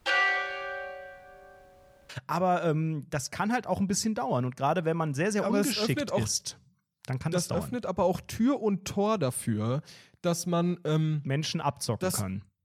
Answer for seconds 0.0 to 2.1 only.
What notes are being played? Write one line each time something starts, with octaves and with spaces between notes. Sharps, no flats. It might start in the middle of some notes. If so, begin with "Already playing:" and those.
G4 C#5 D5 F#5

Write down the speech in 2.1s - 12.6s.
aber ähm, das kann halt auch ein bisschen dauern und gerade wenn man sehr, sehr Aber es ungeschickt ist, dann kann das, Das dauern. öffnet aber auch Tür und Tor dafür, dass man ähm, Menschen abzocken Das- kann.